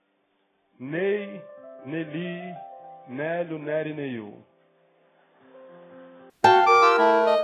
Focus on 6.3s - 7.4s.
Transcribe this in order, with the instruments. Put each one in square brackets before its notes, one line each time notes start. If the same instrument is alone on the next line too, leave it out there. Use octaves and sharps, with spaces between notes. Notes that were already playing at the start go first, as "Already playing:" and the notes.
[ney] F#4 [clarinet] F5 [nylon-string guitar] G5 A5
[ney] A#4 [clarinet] D6
[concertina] F4 G4 E6
[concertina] A3 [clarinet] E4
[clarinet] D#5